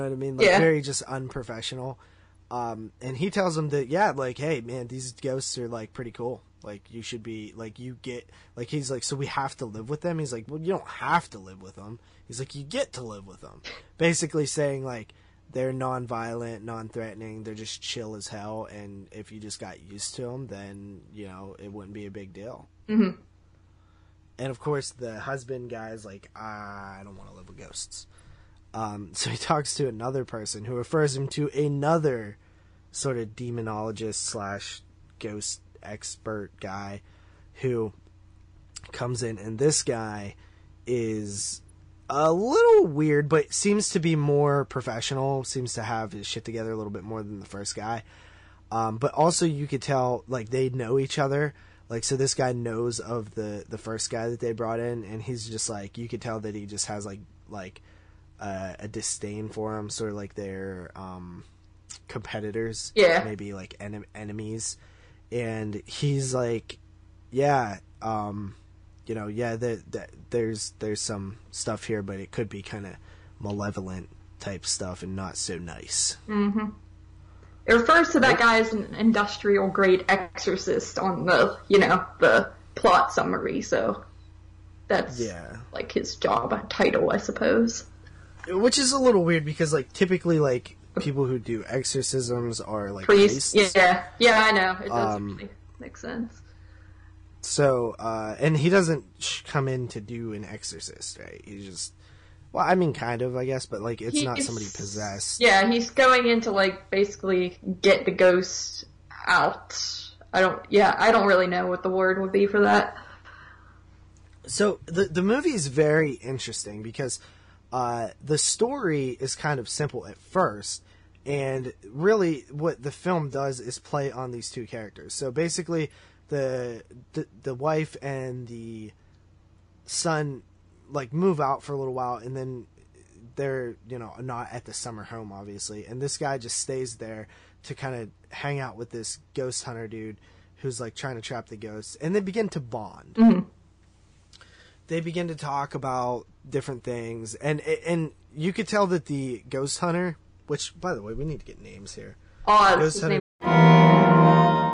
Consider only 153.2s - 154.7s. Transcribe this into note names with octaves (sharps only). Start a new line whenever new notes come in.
D#2 E3 F#3 G3 B3 F4 A#4
D#4